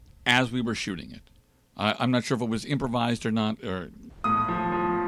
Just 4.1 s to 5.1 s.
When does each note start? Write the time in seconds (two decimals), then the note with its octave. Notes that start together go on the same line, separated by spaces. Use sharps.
4.24 A2 D#6
4.48 F3
4.72 F3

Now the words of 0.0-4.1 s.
as we were shooting it. I, I'm not sure if it was improvised or not, or